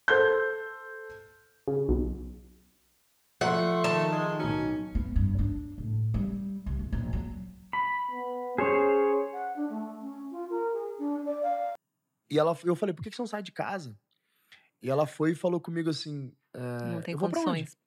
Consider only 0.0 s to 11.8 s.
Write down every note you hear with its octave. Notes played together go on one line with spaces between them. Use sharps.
A4 C5 G6
C#3
B1
F3 A3 F#5 C6
D#3 A5
G#3
B1 C#4 D#4
B3
G2
D4
A2
G3
C2
G1
A#1
F#3
B5
B3
C#4 G#4 C5 C#5
F#5
D4
A3
C#4
F4
A#4
G#4
D4
D5
F5